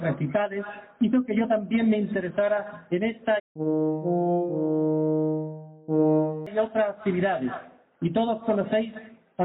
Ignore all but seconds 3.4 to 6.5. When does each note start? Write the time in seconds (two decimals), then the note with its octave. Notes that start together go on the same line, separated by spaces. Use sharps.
3.57 D#3
4.04 F3
4.50 D#3
5.89 D#3